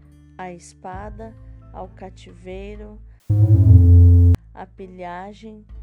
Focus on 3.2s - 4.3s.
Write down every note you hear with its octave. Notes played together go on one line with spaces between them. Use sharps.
G#2
A2
F#2
F2